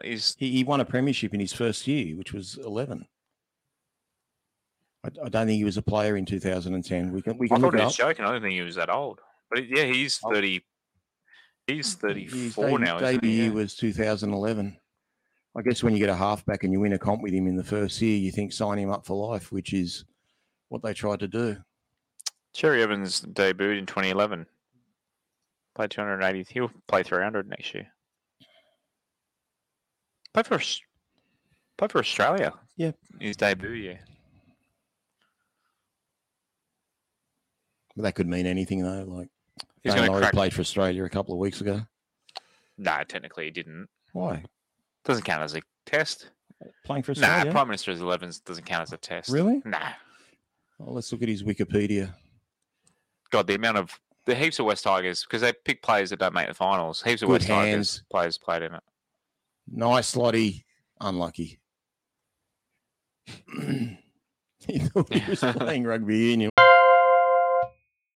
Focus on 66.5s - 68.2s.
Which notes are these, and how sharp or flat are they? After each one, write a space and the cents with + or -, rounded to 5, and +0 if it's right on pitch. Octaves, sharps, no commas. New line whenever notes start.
C5 +0 F5 +0 C6 -15